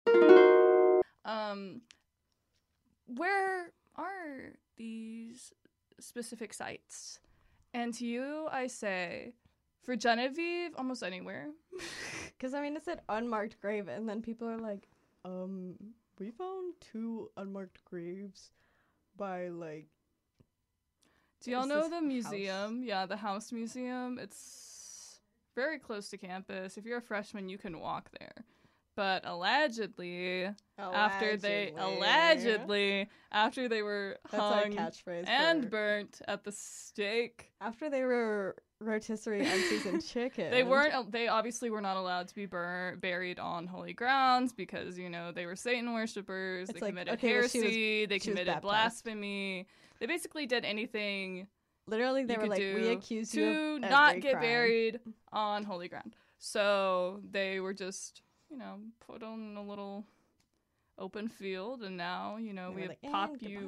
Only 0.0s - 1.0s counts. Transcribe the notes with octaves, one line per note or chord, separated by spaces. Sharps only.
A#4
F4
D#4
F#4
C5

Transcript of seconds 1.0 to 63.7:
Um, where are these specific sites? And to you, I say, for Genevieve, almost anywhere. Because I mean, it's an unmarked grave, and then people are like, um, we found two unmarked graves by like. Do y'all know the house? museum? Yeah, the House Museum. It's very close to campus. If you're a freshman, you can walk there. But allegedly, after they allegedly after they were hung and burnt at the stake, after they were rotisserie unseasoned chicken. they weren't. They obviously were not allowed to be bur- buried on holy grounds because you know they were Satan worshippers. It's they like, committed okay, well, was- heresy. they committed blasphemy. They basically did anything Literally, they were like, we accuse to you to not get crime." buried on holy ground. So they were just, you know, put on a little open field, and now you know They we have like, eh, pop "And you.